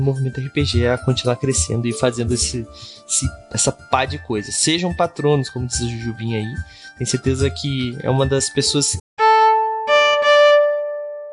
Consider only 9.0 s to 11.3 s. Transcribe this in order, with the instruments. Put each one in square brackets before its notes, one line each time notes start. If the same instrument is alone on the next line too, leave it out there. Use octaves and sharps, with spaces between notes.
[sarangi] A4
D5
D5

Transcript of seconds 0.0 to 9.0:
movimento RPG a continuar crescendo e fazendo esse, esse, essa pá de coisas. Sejam patronos, como diz o Jujubim aí. Tenho certeza que é uma das pessoas,